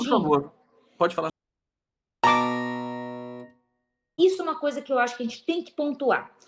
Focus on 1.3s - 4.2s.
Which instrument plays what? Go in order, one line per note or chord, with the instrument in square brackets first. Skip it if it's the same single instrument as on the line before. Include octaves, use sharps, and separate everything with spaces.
[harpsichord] B2 [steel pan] A5 D6 [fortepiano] A#5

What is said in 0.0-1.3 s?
Por favor. Pode falar.